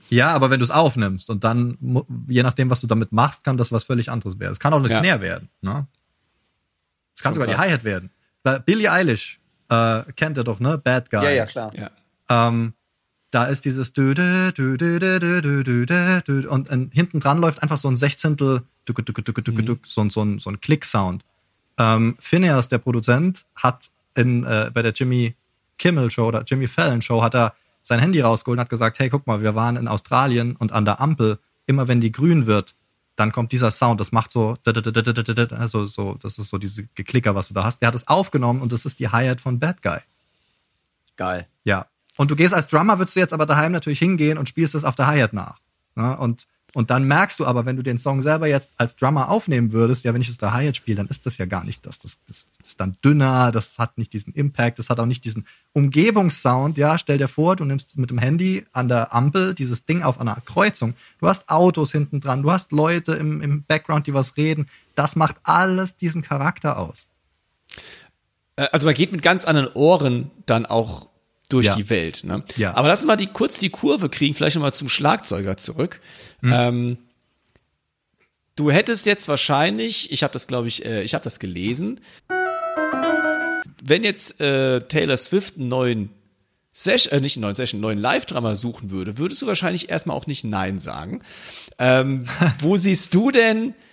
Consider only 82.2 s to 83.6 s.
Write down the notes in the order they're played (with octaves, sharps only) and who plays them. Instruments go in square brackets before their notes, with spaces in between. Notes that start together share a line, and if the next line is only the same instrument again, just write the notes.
[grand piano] F#4 [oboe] F#5
[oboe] E5
E5
[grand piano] D#4 [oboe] C5
[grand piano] C4 [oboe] E5
[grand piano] E4
[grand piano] D#4 [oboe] F#5
[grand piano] D#4
E4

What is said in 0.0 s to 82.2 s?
Ja, aber wenn du es aufnimmst und dann, je nachdem, was du damit machst, kann das was völlig anderes werden. Es kann auch eine Ja. Snare werden. Ne? Es kann Schon sogar krass. die Hi-Hat werden. Billie Eilish, äh, kennt ihr doch, ne? Bad Guy. Ja, ja, klar. Ja. Ähm, da ist dieses und hinten dran läuft einfach so ein Sechzehntel so ein, so ein, so ein Klick-Sound. Ähm, Phineas, der Produzent, hat in, äh, bei der Jimmy Kimmel Show oder Jimmy Fallon Show hat er sein Handy rausgeholt und hat gesagt, hey, guck mal, wir waren in Australien und an der Ampel, immer wenn die grün wird, dann kommt dieser Sound, das macht so, so, so das ist so diese Geklicker, was du da hast. Der hat es aufgenommen und das ist die Hi-Hat von Bad Guy. Geil. Ja, und du gehst als Drummer, würdest du jetzt aber daheim natürlich hingehen und spielst das auf der Hi-Hat nach. Ne? Und, und dann merkst du aber, wenn du den Song selber jetzt als Drummer aufnehmen würdest, ja, wenn ich es der Hi-Hat spiele, dann ist das ja gar nicht das. Das, das. das ist dann dünner, das hat nicht diesen Impact, das hat auch nicht diesen Umgebungssound. Ja, stell dir vor, du nimmst mit dem Handy an der Ampel dieses Ding auf einer Kreuzung. Du hast Autos hinten dran, du hast Leute im, im Background, die was reden. Das macht alles diesen Charakter aus. Äh, Also man geht mit ganz anderen Ohren dann auch durch Ja. die Welt. Ne? Ja. Aber lass uns mal die, kurz die Kurve kriegen, vielleicht nochmal zum Schlagzeuger zurück. Ähm, du hättest jetzt wahrscheinlich, ich habe das glaube ich, äh, ich habe das gelesen,